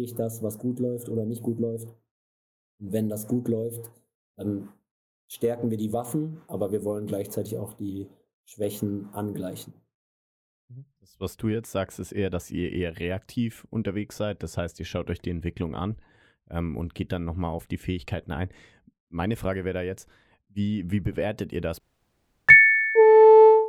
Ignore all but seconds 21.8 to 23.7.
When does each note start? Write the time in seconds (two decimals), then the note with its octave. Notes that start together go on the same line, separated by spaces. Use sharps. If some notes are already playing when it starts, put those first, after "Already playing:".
22.49 A6 C#7
22.97 A4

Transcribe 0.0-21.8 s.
ich das, was gut läuft oder nicht gut läuft. Und wenn das gut läuft, dann stärken wir die Waffen, aber wir wollen gleichzeitig auch die Schwächen angleichen. Mhm. Das, was du jetzt sagst, ist eher, dass ihr eher reaktiv unterwegs seid. Das heißt, ihr schaut euch die Entwicklung an ähm, und geht dann nochmal auf die Fähigkeiten ein. Meine Frage wäre da jetzt, wie, wie bewertet ihr das?